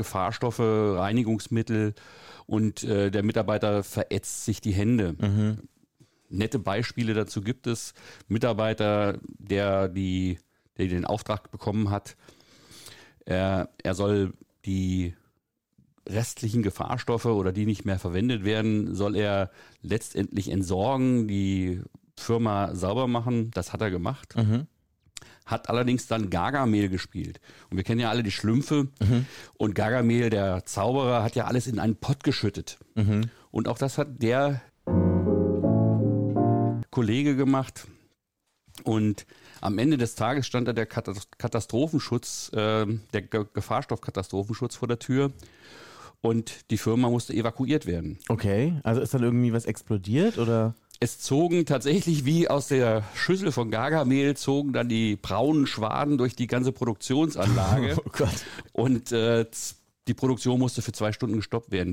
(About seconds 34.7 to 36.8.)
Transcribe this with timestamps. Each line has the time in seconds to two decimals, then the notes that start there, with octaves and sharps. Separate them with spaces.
34.87 F#2 F3 A#3 D#4
35.25 F3 G#3 C4 D#4 G4
35.62 A2 E3 A3 C#4 F4
35.99 D3 G3 C4
36.36 A#2 G3 A#3 D4 F4